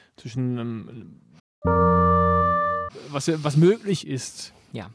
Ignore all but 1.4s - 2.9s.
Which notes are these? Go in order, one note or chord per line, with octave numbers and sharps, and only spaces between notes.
F2 A#4 D5